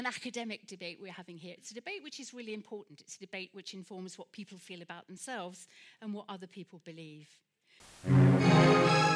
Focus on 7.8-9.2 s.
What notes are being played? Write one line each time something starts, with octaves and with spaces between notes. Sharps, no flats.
F#2 C3
D#3 F3 C4 G#4 D#6 C#7
G#5 E6 G#6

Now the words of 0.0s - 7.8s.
academic debate we're having here. It's a debate which is really important. It's a debate which informs what people feel about themselves and what other people believe.